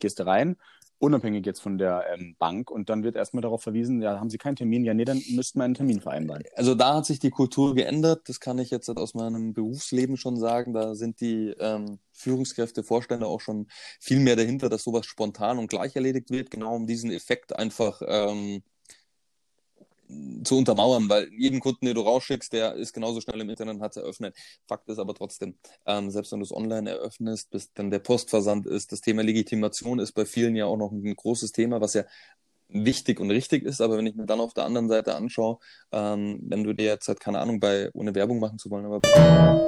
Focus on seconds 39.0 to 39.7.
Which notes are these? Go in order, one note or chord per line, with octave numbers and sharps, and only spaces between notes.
D5
D#2 C#3 E3 D#5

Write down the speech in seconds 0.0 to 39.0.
gehst du rein, unabhängig jetzt von der ähm, Bank, und dann wird erstmal darauf verwiesen, ja, haben Sie keinen Termin? Ja, nee, dann müssten wir einen Termin vereinbaren. Also da hat sich die Kultur geändert, das kann ich jetzt aus meinem Berufsleben schon sagen. Da sind die ähm, Führungskräfte, Vorstände auch schon viel mehr dahinter, dass sowas spontan und gleich erledigt wird, genau um diesen Effekt einfach ähm, zu untermauern, weil jeden Kunden, den du rausschickst, der ist genauso schnell im Internet hat es eröffnet. Fakt ist aber trotzdem, ähm, selbst wenn du es online eröffnest, bis dann der Postversand ist, das Thema Legitimation ist bei vielen ja auch noch ein großes Thema, was ja wichtig und richtig ist, aber wenn ich mir dann auf der anderen Seite anschaue, ähm, wenn du dir jetzt halt, keine Ahnung, bei, ohne Werbung machen zu wollen, aber